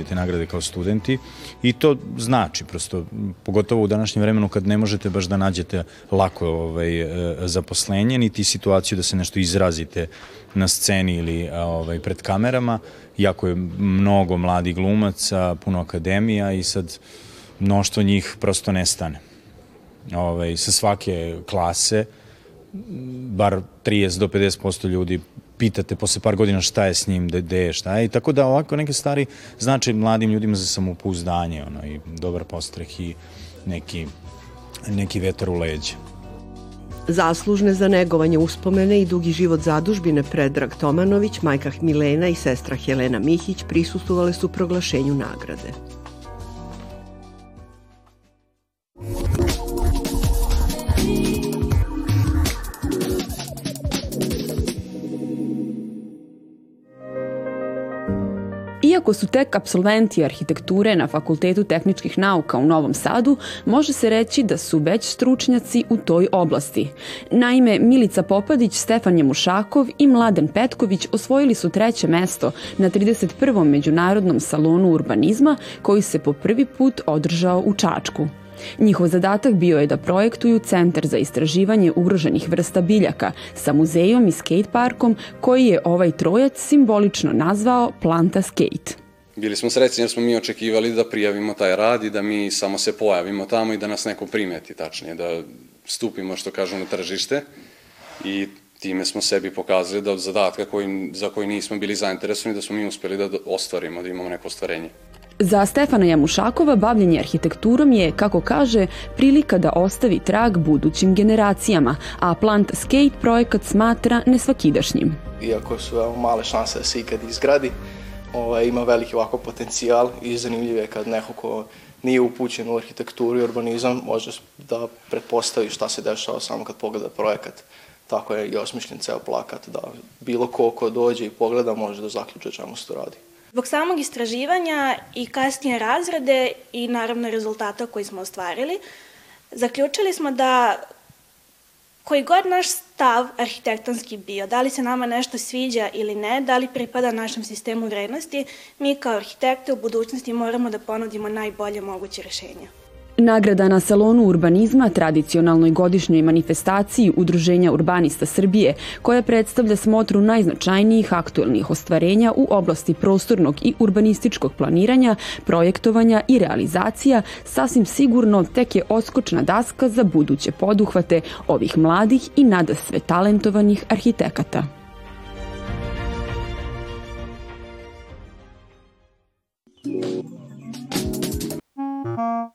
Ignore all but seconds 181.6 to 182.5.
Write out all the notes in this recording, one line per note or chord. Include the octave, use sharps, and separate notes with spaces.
C#4
A#2
A#3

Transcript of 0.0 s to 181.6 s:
te nagrade kao studenti i to znači prosto, pogotovo u današnjem vremenu kad ne možete baš da nađete lako ovaj, e, zaposlenje, niti situaciju da se nešto izrazite na sceni ili ovaj, pred kamerama. Jako je mnogo mladih glumaca, puno akademija i sad mnoštvo njih prosto nestane. Ovaj, sa svake klase bar 30 do 50% ljudi pitate posle par godina šta je s njim, gde je, šta je. I tako da ovako neke stvari znači mladim ljudima za samopouzdanje ono, i dobar postreh i neki, neki vetar u leđe. Zaslužne za negovanje uspomene i dugi život zadužbine Predrag Tomanović, majka Milena i sestra Helena Mihić prisustovale su proglašenju nagrade. Iako su tek absolventi arhitekture na Fakultetu tehničkih nauka u Novom Sadu, može se reći da su već stručnjaci u toj oblasti. Naime, Milica Popadić, Stefan Jemušakov i Mladen Petković osvojili su treće mesto na 31. Međunarodnom salonu urbanizma koji se po prvi put održao u Čačku. Njihov zadatak bio je da projektuju Centar za istraživanje ugroženih vrsta biljaka sa muzejom i skate parkom koji je ovaj trojac simbolično nazvao Planta Skate. Bili smo srećni jer smo mi očekivali da prijavimo taj rad i da mi samo se pojavimo tamo i da nas neko primeti, tačnije, da stupimo, što kažu, na tržište i time smo sebi pokazali da zadatka koji, za koji nismo bili zainteresovani, da smo mi uspeli da ostvarimo, da imamo neko ostvarenje. Za Stefana Jamušakova bavljenje arhitekturom je, kako kaže, prilika da ostavi trag budućim generacijama, a Plant Skate projekat smatra nesvakidašnjim. Iako su veoma male šanse da se ikad izgradi, ovaj, ima veliki ovako potencijal i zanimljiv je kad neko ko nije upućen u arhitekturu i urbanizam može da pretpostavi šta se dešava samo kad pogleda projekat. Tako je i osmišljen ceo plakat, da bilo ko ko dođe i pogleda može da zaključe čemu se to radi. Zbog samog istraživanja i kasnije razrade i naravno rezultata koji smo ostvarili, zaključili smo da koji god naš stav arhitektonski bio, da li se nama nešto sviđa ili ne, da li pripada našem sistemu vrednosti, mi kao arhitekte u budućnosti moramo da ponudimo najbolje moguće rešenja. Nagrada na Salonu urbanizma, tradicionalnoj godišnjoj manifestaciji Udruženja urbanista Srbije, koja predstavlja smotru najznačajnijih aktuelnih ostvarenja u oblasti prostornog i urbanističkog planiranja, projektovanja i realizacija, sasvim sigurno tek je oskočna daska za buduće poduhvate ovih mladih i nada sve talentovanih arhitekata.